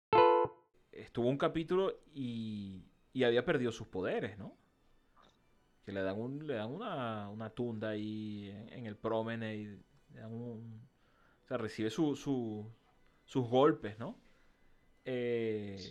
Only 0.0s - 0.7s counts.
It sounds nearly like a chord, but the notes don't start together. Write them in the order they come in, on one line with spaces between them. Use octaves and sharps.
A4 F4 B4